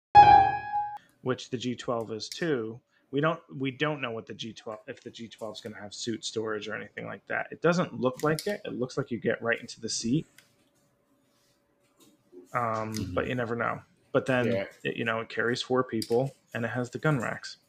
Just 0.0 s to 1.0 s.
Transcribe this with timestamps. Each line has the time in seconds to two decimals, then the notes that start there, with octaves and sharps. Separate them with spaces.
0.15 G#5
0.23 G5
0.30 G#5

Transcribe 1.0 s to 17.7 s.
which the G12 is too. We don't we don't know what the G12 if the G12 is going to have suit storage or anything like that. It doesn't look like it. It looks like you get right into the seat, um, but you never know. But then Yeah. it, you know it carries four people and it has the gun racks.